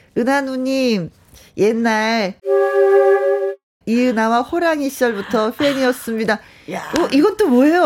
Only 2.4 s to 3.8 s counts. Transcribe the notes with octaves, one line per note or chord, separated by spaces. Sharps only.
G4 C#5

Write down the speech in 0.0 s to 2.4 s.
은하누님, 옛날